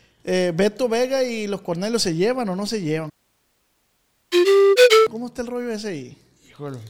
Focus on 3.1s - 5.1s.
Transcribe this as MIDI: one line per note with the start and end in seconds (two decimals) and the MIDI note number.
4.32 4.43 65
4.45 4.72 67
4.77 4.86 71
4.90 5.03 69